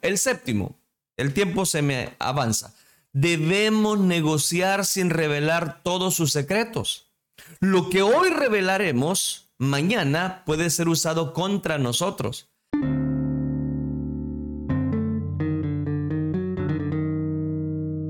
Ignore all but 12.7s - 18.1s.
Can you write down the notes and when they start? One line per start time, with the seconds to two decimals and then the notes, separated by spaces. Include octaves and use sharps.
12.73 D4
12.82 D2 D3 C4
14.69 F#2 D3 C4
14.93 A3
15.40 D#3
15.63 D3
15.86 D3
16.10 D#3
16.34 F#3
16.57 F#2 D3 F#3
16.69 D#3
16.80 D3
16.92 D#3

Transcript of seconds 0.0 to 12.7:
El séptimo, el tiempo se me avanza. Debemos negociar sin revelar todos sus secretos. Lo que hoy revelaremos, mañana puede ser usado contra nosotros.